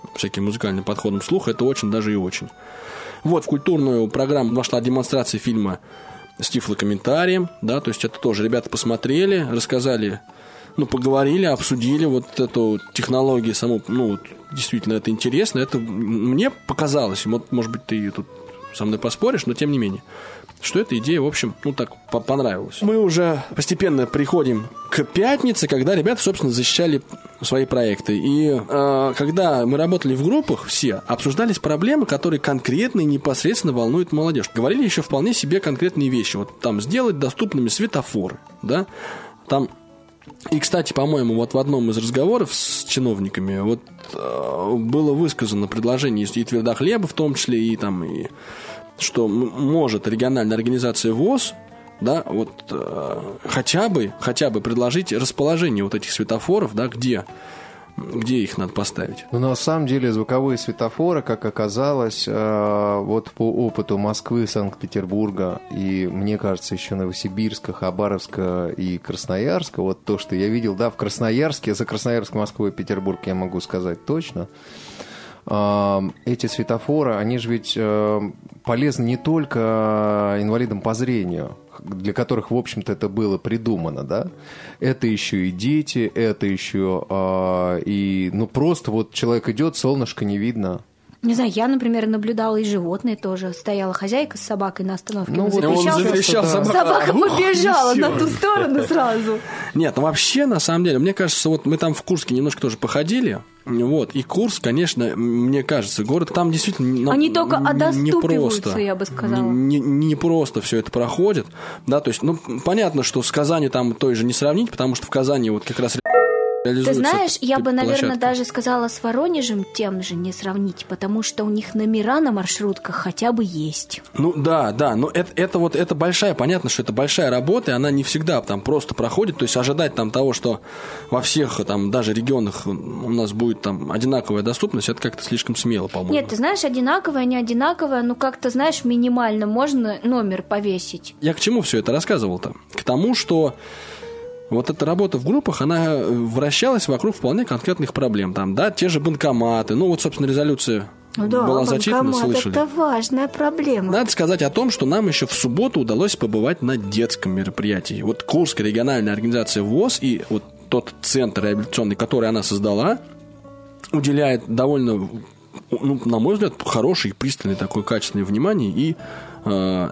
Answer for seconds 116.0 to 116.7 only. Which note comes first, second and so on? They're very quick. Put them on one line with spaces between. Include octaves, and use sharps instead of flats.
E5 F#5 B4 A4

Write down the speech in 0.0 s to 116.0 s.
всяким музыкальным подходом слуха, это очень даже и очень. Вот в культурную программу вошла демонстрация фильма с тифлокомментарием, да, то есть это тоже ребята посмотрели, рассказали ну, поговорили, обсудили вот эту технологию саму, ну, вот, действительно, это интересно. Это мне показалось, вот, может быть, ты тут со мной поспоришь, но тем не менее, что эта идея, в общем, ну, так по- понравилась. Мы уже постепенно приходим к пятнице, когда ребята, собственно, защищали свои проекты. И э, когда мы работали в группах, все обсуждались проблемы, которые конкретно и непосредственно волнуют молодежь. Говорили еще вполне себе конкретные вещи. Вот там сделать доступными светофоры, да, там и, кстати, по-моему, вот в одном из разговоров с чиновниками вот э, было высказано предложение и Твердохлеба в том числе, и там, и что может региональная организация ВОЗ да, вот э, хотя бы, хотя бы предложить расположение вот этих светофоров, да, где, где их надо поставить. Ну, на самом деле, звуковые светофоры, как оказалось, э, вот по опыту Москвы, Санкт-Петербурга и, мне кажется, еще Новосибирска, Хабаровска и Красноярска, вот то, что я видел, да, в Красноярске, за Красноярск, Москву и Петербург я могу сказать точно, э, эти светофоры, они же ведь э, полезны не только инвалидам по зрению, для которых, в общем-то, это было придумано, да, это еще и дети, это еще э, и, ну, просто вот человек идет, солнышко не видно. Не знаю, я, например, наблюдала и животные тоже. Стояла хозяйка с собакой на остановке. Ну, он вот он заверещал, что- собака собака побежала на унесёт. ту сторону сразу. Нет, ну вообще, на самом деле, мне кажется, вот мы там в Курске немножко тоже походили, Вот. И курс, конечно, мне кажется, город там действительно... Они только не- не одоступиваются, просто. я бы сказала. Не, не просто все это проходит, да, то есть, ну, понятно, что с Казани там той же не сравнить, потому что в Казани вот как раз Ты